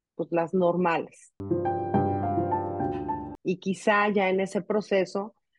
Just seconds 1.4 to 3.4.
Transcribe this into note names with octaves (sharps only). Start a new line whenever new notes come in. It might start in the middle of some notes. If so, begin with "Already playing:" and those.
Already playing: G2
F3
G5
G2 G5
F5
F3
A5
D2 G5
A5